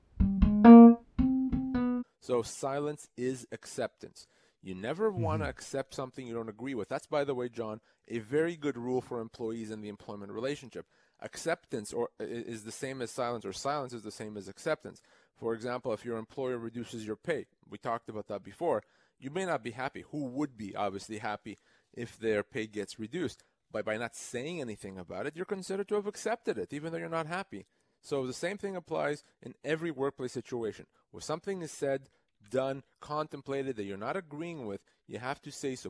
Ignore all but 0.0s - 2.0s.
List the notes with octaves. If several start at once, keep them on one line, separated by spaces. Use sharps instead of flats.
G3
G#3
A#3
C4
C4
B3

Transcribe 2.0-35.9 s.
So silence is acceptance. You never mm-hmm. want to accept something you don't agree with. That's, by the way, John, a very good rule for employees in the employment relationship. Acceptance or is the same as silence, or silence is the same as acceptance. For example, if your employer reduces your pay, we talked about that before. You may not be happy. Who would be obviously happy if their pay gets reduced. But by not saying anything about it, you're considered to have accepted it, even though you're not happy. So the same thing applies in every workplace situation. Where something is said, done, contemplated that you're not agreeing with, you have to say so.